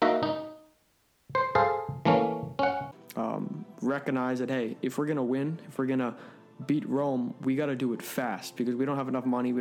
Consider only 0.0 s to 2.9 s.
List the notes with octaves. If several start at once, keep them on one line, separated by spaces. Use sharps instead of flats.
A#3 D#4 F#4 E5 A#5
D#4
C5
G#4 A4 C5 F5
E3 A3 A#3 C#4
C#4 F#5